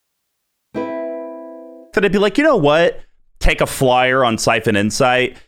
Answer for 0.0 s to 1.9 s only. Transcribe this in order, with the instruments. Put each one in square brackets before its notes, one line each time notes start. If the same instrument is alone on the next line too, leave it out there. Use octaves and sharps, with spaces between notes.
[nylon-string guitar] C4 E4 B4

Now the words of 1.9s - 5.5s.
that I'd be like, you know what? Take a flyer on Siphon Insight.